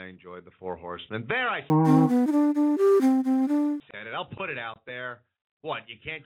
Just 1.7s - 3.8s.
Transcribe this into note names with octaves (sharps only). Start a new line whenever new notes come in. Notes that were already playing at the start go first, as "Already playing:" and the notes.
Already playing: D#3
C4
B3
D#4
D4
D4
G4
C4
C4
D4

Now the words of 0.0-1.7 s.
I enjoyed the Four Horsemen. There, I